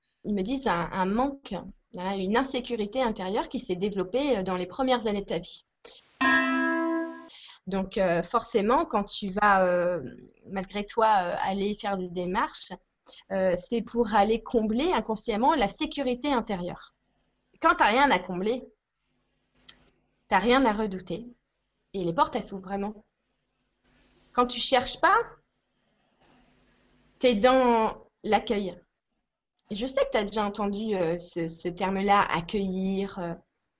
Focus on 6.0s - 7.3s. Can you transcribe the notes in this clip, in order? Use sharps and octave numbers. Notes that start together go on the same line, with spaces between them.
C4 E4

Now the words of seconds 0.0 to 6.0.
Ils me disent un, manque, une insécurité intérieure qui s'est développée dans les premières années de ta vie.